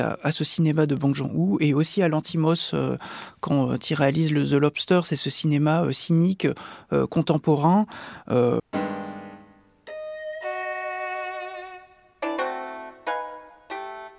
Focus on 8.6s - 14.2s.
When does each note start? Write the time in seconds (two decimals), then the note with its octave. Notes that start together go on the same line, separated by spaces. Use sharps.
8.73 G2 D#3 G#3 B3 D4
9.88 D#5
10.42 F#4
12.22 E3 D4 E4 D5
12.38 A3 C4 F#4
13.06 D#4 B4 F5 G#5
13.70 A3 G4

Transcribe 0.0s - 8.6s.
à, ce cinéma de Bong Joon-ho, et aussi à l'Antimos quand il réalise le The Lobster, c'est ce cinéma cynique contemporain